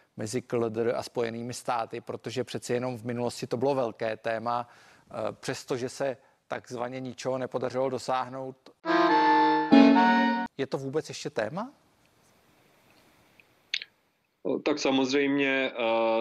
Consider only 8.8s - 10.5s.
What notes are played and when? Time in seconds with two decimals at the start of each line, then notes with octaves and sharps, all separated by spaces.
8.87 F3 E4
9.09 D#3 A5
9.72 A3 A#3 C#4 E5 G#5
9.96 F#5 A#5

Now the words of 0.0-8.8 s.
mezi KLDR a Spojenými státy, protože přeci jenom v minulosti to bylo velké téma, eh, přestože se takzvaně ničeho nepodařilo dosáhnout.